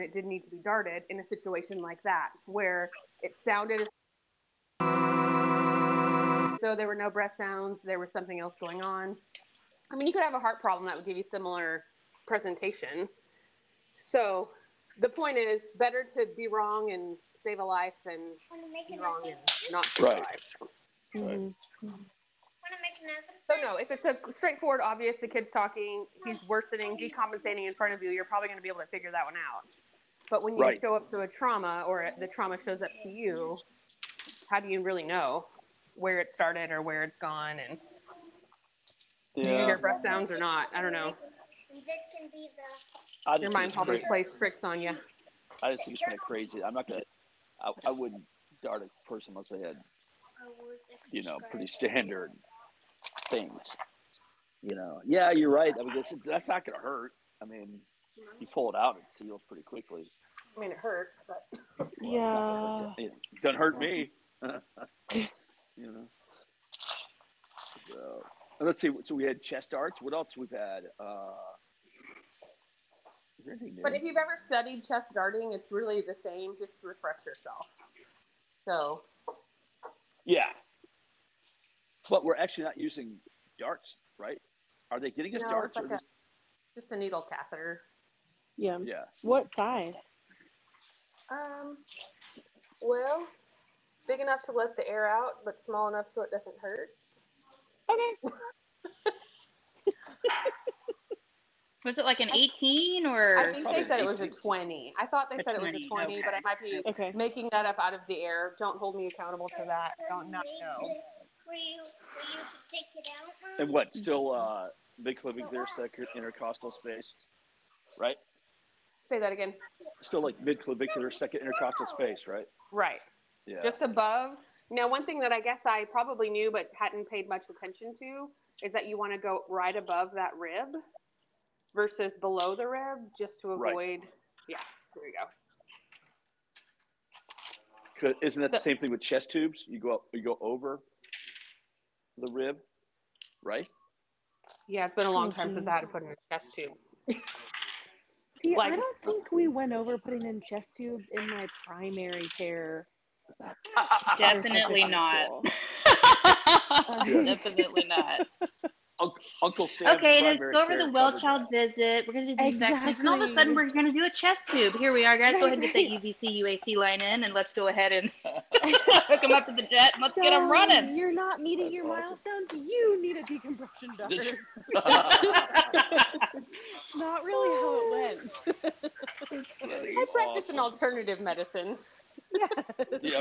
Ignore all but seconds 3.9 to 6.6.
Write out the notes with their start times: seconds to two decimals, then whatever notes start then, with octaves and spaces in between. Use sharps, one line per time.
4.80 E3 F#3 C4 B4 D6 E6